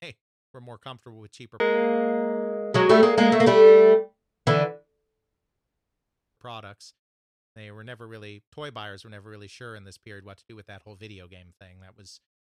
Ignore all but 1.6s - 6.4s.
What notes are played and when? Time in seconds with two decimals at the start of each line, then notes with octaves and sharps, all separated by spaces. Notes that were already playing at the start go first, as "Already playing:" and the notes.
Already playing: G#3 A#3
2.74 F#3 G#3
2.89 G3 A3
3.03 G#3 A#3
3.18 G#3 A#3
3.32 A3
3.40 A#3
3.46 G3 A3
4.47 D3 E3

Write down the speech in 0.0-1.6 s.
they were more comfortable with cheaper